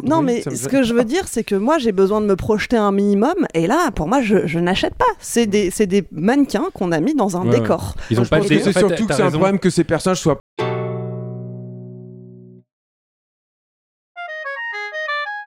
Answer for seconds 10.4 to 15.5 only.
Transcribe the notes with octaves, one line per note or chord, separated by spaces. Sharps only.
B2 F#3 F#4 G4 A4
F5
D#5
C#5
A#5
G#4
D#5
D5
G#5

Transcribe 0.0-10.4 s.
Non, mais ce que je veux dire, c'est que moi, j'ai besoin de me projeter un minimum, et là, pour moi, je, je n'achète pas. C'est des, mannequins qu'on a mis dans un Ouais, décor. Ils ont pas c'est en fait, surtout que c'est un problème que ces personnages soient